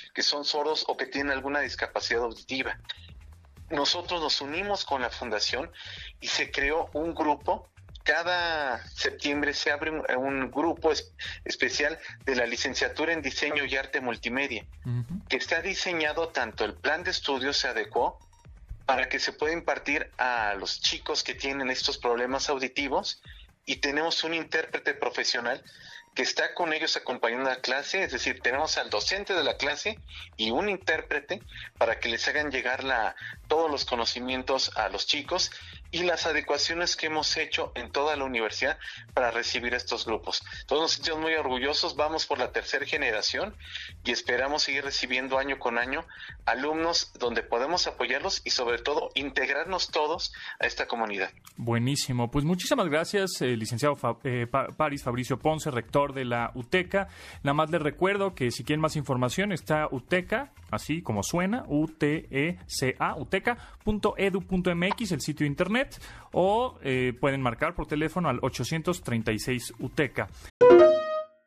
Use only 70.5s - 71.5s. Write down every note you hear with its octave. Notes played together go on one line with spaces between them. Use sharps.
B4
F4
D#5